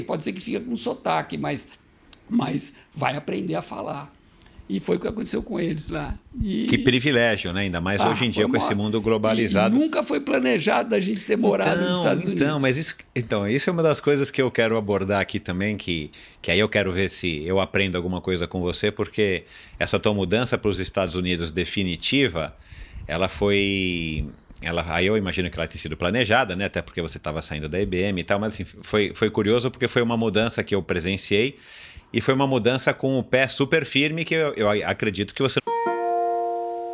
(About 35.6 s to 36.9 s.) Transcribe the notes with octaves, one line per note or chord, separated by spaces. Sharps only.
A#4
F4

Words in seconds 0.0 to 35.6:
Pode ser que fique com sotaque, mas, mas vai aprender a falar. E foi o que aconteceu com eles lá. E- Que privilégio, né? Ainda mais Ah, hoje em dia com uma- esse mundo E, globalizado. e nunca foi planejado a gente ter morado nos Estados Unidos. Então, mas isso, então, isso é uma das coisas que eu quero abordar aqui também, que, que aí eu quero ver se eu aprendo alguma coisa com você, porque essa tua mudança para os Estados Unidos definitiva, ela foi. Ela, aí eu imagino que ela tenha sido planejada, né? Até porque você estava saindo da IBM e tal, mas assim, foi, foi curioso porque foi uma mudança que eu presenciei. E foi uma mudança com o pé super firme que eu, eu acredito que você